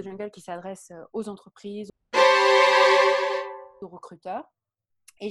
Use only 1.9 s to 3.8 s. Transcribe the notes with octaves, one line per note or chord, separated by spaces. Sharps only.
G4 C5 C#5 A5 B5